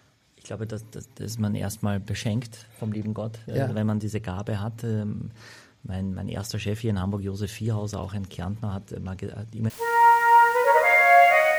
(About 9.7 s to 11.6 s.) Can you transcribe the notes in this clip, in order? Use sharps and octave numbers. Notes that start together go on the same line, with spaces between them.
A#4
B4
A#4 C#5
B4 D#5
C#5 F5
D#5 F#5